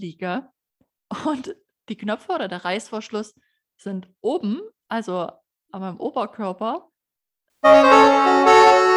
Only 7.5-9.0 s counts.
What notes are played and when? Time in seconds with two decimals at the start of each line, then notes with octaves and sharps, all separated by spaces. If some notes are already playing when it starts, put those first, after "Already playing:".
7.64 C#4 D#5
7.73 C#5
7.83 C#4 C5
7.91 A4 C#5
8.05 C#4
8.26 F#4
8.46 F#4 A4 C#5
8.66 F#4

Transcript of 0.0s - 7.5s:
liege und die Knöpfe oder der Reißverschluss sind oben, also an meinem Oberkörper